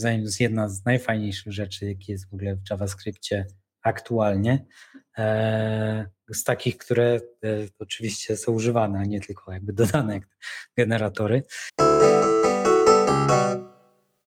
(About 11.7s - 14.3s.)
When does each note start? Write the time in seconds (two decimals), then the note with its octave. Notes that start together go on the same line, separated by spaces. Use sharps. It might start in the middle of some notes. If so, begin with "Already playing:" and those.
11.79 D2 E4
12.00 D3 G3 B3
12.23 A2
12.43 G3 B3
12.65 A2 F#4
12.87 G3 B3 A4
13.07 C#2 G4
13.29 B2 G3 F#4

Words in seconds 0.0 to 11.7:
zdaniem jest jedna z najfajniejszych rzeczy, jakie jest w ogóle w JavaScriptie aktualnie. E, z takich, które e, oczywiście są używane, a nie tylko jakby dodane jak generatory.